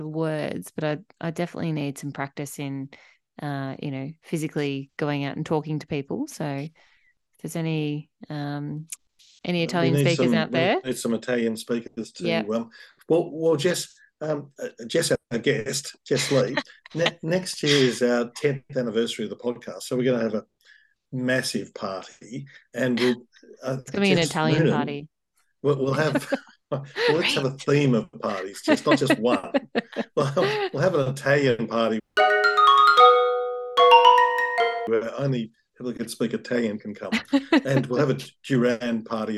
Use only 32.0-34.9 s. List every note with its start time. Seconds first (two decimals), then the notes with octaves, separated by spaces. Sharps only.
32.17 G#4 D#5 F#5 F#6
32.30 A#6
32.44 F6
32.57 D#6
32.67 C#6
32.78 D#6
32.87 F6
32.97 B4 F#5 D#6
33.77 B4 F5 C#6
33.91 A#5
34.05 B5
34.18 A#6
34.38 A#6
34.58 A#4 F5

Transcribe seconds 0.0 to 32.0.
of words, but I I definitely need some practice in uh, you know, physically going out and talking to people. So if there's any um, any Italian speakers some, out there, need some Italian speakers to. Yeah. Um, well, well, Jess, um, uh, Jess, our guest, Jess Lee, ne- next year is our 10th anniversary of the podcast. So we're going to have a massive party. And we'll, uh, it's going to be an Italian Noonan, party. We'll, we'll have. well, let's have a theme of parties, just not just one. We'll, we'll have an Italian party